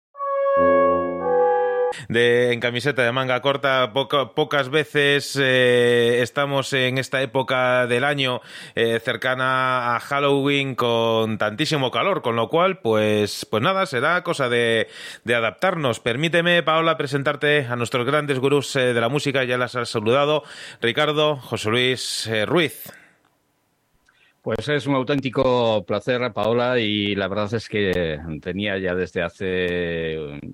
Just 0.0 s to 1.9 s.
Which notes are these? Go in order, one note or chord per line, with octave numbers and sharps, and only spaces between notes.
C#5
F2
G4 B4 G#5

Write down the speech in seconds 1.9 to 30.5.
de, en camiseta de manga corta, pocas veces eh, estamos en esta época del año eh, cercana a Halloween con tantísimo calor, con lo cual, pues, pues nada, será cosa de, de adaptarnos. Permíteme, Paola, presentarte a nuestros grandes gurús de la música, ya las has saludado, Ricardo, José Luis Ruiz. Pues es un auténtico placer, Paola, y la verdad es que tenía ya desde hace,